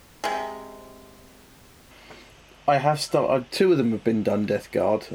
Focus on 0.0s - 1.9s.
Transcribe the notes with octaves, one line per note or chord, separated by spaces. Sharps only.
C3 G#3